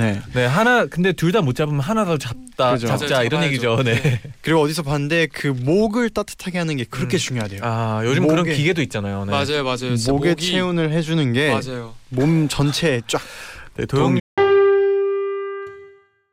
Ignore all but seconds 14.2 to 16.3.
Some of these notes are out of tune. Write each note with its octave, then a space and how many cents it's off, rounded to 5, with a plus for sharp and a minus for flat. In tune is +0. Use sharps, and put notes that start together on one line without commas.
G4 +15